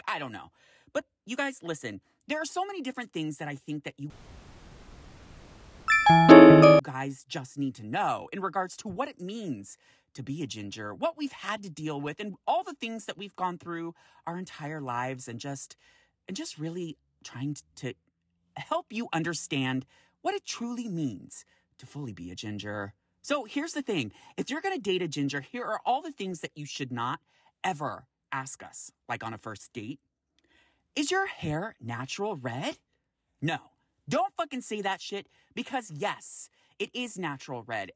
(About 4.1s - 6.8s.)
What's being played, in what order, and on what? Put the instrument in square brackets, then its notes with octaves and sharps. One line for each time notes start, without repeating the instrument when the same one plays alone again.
[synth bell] E6 A6 D7
E3 G#5
C4 D#4 E4 G#4 A4 C#5
D#3
D5 D#6